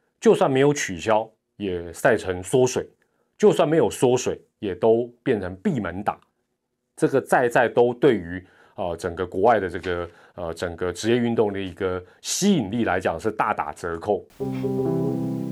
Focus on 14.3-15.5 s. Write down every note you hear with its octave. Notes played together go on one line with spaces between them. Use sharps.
C3 G3
G3
G3
E3
G3
E3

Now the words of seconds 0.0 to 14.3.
就算没有取消。也赛程缩水，就算没有缩水，也都变成闭门打。这个在在都对于啊整个国外的这个呃整个职业运动的一个吸引力来讲是大打折扣。